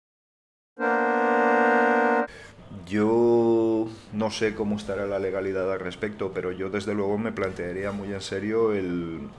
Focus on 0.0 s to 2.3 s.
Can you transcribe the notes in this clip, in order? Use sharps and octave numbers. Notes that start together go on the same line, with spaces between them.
A#3 B3 D4 A#4 C5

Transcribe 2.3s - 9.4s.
yo no sé cómo estará la legalidad al respecto, pero yo desde luego me plantearía muy en serio el